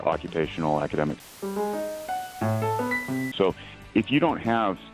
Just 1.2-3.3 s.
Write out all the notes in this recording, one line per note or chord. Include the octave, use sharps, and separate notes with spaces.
G3
G#3
D#4
F#5
A2
A4
B3
B6
C3